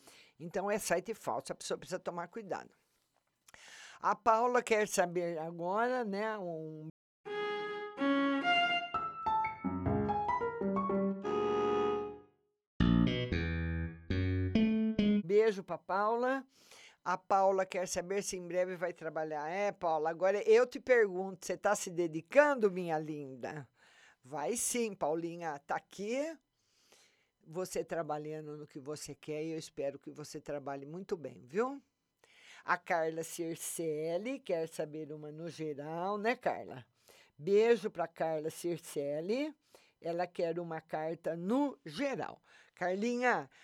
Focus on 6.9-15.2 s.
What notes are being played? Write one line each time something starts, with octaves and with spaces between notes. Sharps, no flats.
G#4
C#4
F5
E6
A5
C#7
F#2
C#2
G#5
B5
A#4
G3
C#6
G3
D2 G2 A#2 G#4
A#1
B2
E2
F#2
A3
G#3